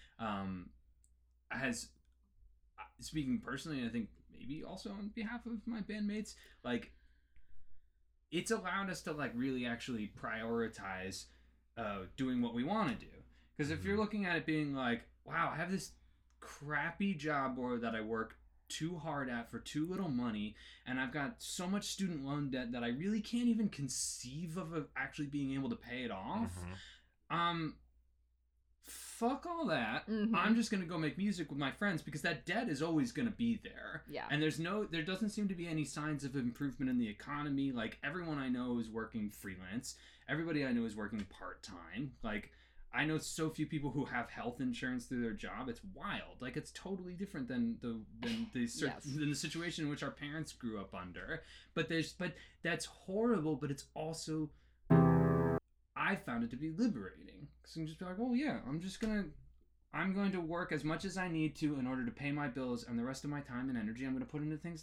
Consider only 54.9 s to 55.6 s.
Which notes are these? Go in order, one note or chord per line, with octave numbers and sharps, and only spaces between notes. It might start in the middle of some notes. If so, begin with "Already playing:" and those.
Already playing: E2 C3 E3 G5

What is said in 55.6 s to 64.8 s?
I found it to be liberating because I'm just be like, oh yeah, I'm just gonna, I'm going to work as much as I need to in order to pay my bills, and the rest of my time and energy I'm going to put into things